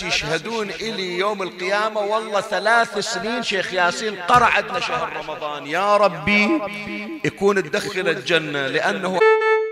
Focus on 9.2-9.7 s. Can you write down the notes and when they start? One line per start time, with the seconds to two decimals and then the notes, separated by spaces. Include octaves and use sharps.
9.21 A4
9.41 A4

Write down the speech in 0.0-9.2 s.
يشهدون إلي يوم القيامة. والله ثلاث سنين شيخ ياسين قرع عندنا شهر رمضان. يا ربي يكون تدخل الجنة لأنه